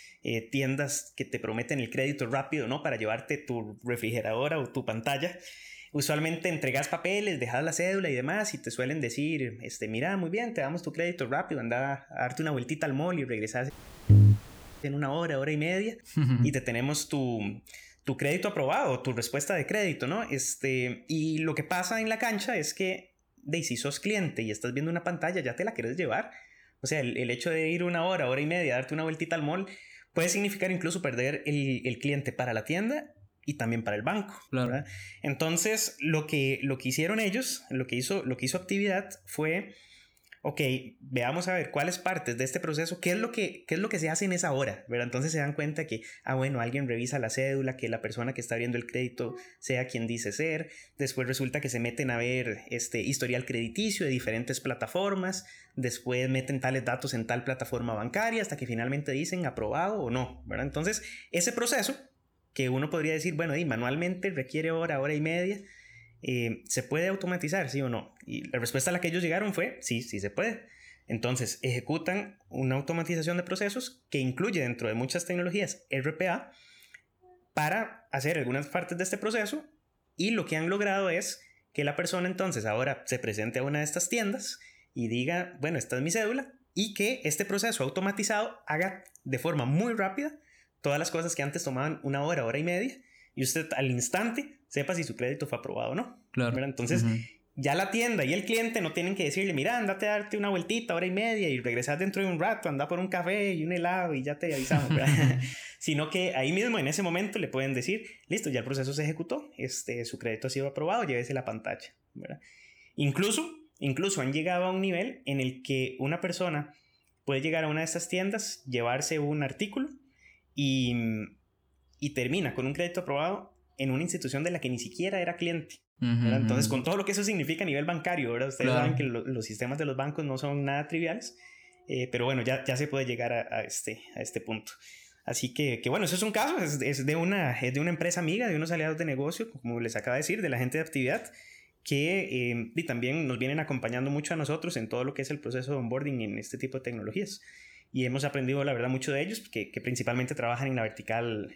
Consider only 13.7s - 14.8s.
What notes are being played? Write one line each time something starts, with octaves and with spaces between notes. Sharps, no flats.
G#2 G3 C4